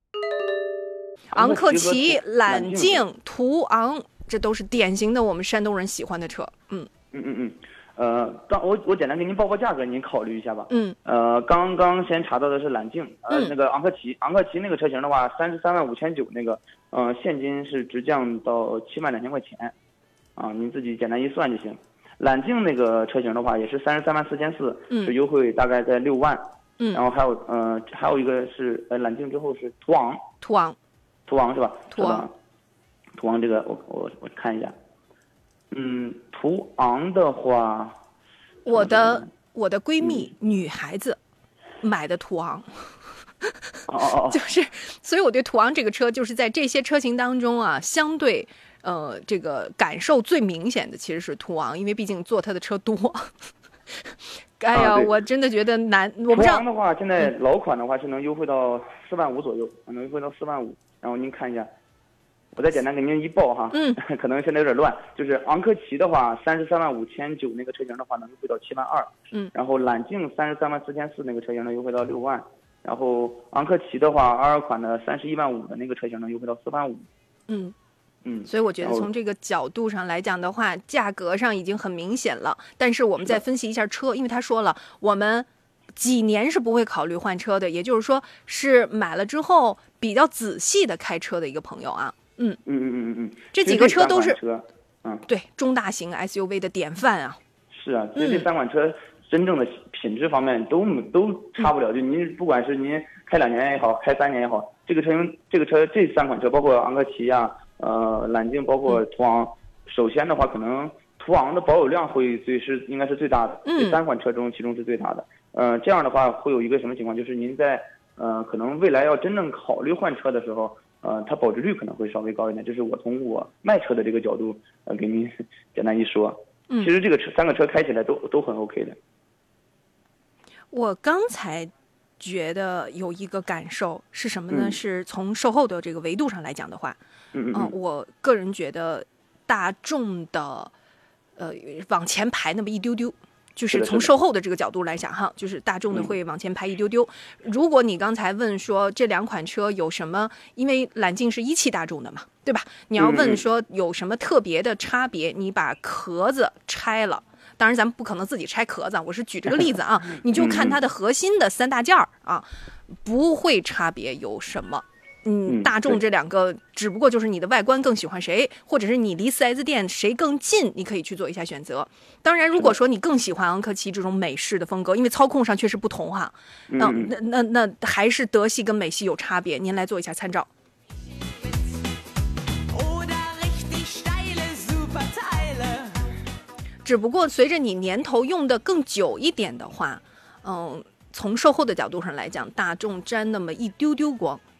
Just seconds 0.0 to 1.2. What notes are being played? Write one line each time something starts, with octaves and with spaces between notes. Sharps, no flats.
G#4
E5
D5
G4
D5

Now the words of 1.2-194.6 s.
昂克旗、揽境、途昂，这都是典型的我们山东人喜欢的车。嗯嗯嗯嗯，呃，刚我我简单给您报个价格，您考虑一下吧。嗯。呃，刚刚先查到的是揽境，呃，那个昂克旗，昂克旗那个车型的话，三十三万五千九，那个，呃，现金是直降到七万两千块钱，啊，您自己简单一算就行。揽境那个车型的话，也是三十三万四千四，是优惠大概在六万。嗯。然后还有，呃，还有一个是，呃，揽境之后是途昂。途昂。途昂是吧？途昂，途昂这个我我我看一下，嗯，途昂的话，我的我的闺蜜女孩子买的途昂，哦哦哦， 就是，所以我对途昂这个车就是在这些车型当中啊，相对呃这个感受最明显的其实是途昂，因为毕竟坐他的车多。哎呀，我真的觉得难，我不知道。途昂的话，现在老款的话是能优惠到四万五左右，能优惠到四万五。然后您看一下，我再简单给您一报哈，嗯， 可能现在有点乱。就是昂科旗的话，三十三万五千九那个车型的话，能优惠到七万二，嗯，然后揽境三十三万四千四那个车型能优惠到六万，然后昂科旗的话，二款的三十一万五的那个车型能优惠到四万五，嗯，嗯，所以我觉得从这个角度上来讲的话，价格上已经很明显了。但是我们再分析一下车，因为他说了，我们。几年是不会考虑换车的，也就是说是买了之后比较仔细的开车的一个朋友啊。嗯嗯嗯嗯嗯这几个车都是车，嗯，对，中大型 SUV 的典范啊。是啊，其实这三款车真正的品质方面都都差不了。就您不管是您开两年也好，开三年也好，这个车型这个车这三款车，包括昂克旗呀、呃揽境，包括途昂，首先的话，可能途昂的保有量会最是应该是最大的，这三款车中其中是最大的。呃，这样的话会有一个什么情况？就是您在呃，可能未来要真正考虑换车的时候，呃，它保值率可能会稍微高一点。这是我从我卖车的这个角度呃，给您简单一说。嗯，其实这个车三个车开起来都都很 OK 的。我刚才觉得有一个感受是什么呢？嗯、是从售后的这个维度上来讲的话，嗯嗯，我个人觉得大众的呃往前排那么一丢丢。就是从售后的这个角度来讲，哈，就是大众的会往前排一丢丢。如果你刚才问说这两款车有什么，因为揽境是一汽大众的嘛，对吧？你要问说有什么特别的差别，你把壳子拆了，当然咱们不可能自己拆壳子，我是举这个例子啊，你就看它的核心的三大件儿啊，不会差别有什么。嗯，大众这两个只不过就是你的外观更喜欢谁，或者是你离四 S 店谁更近，你可以去做一下选择。当然，如果说你更喜欢昂科旗这种美式的风格，因为操控上确实不同哈，那那那那还是德系跟美系有差别，您来做一下参照。只不过随着你年头用的更久一点的话，嗯，从售后的角度上来讲，大众沾那么一丢丢光。